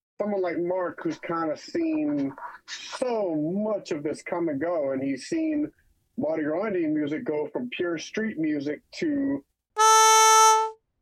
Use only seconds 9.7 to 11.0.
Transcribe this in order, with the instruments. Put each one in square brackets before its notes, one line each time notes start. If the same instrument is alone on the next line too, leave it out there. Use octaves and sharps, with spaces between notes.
[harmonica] A4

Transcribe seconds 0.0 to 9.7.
someone like Mark who's kind of seen so much of this come and go, and he's seen Mardi Gras Indian music go from pure street music to